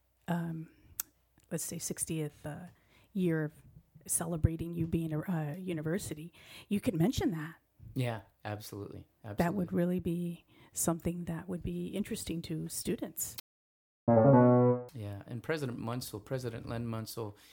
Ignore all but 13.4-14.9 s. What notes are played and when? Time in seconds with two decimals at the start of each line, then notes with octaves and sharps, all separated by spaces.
14.08 A#2
14.16 A2
14.24 C#3
14.33 B2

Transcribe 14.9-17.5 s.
Yeah, and President Munsil, President Len Munsil,